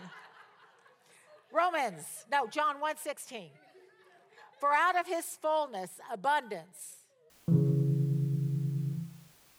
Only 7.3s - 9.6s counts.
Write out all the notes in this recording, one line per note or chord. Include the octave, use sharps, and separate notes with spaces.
C#3 E3